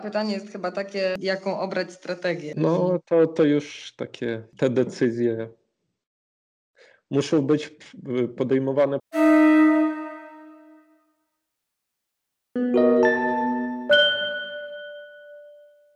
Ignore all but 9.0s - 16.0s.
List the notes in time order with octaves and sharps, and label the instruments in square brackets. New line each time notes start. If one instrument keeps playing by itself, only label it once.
[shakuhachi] D#4 [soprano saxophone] E5
[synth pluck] B3
[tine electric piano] F#4 A#4 D#5
A5 A6
[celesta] D5 F#6 G7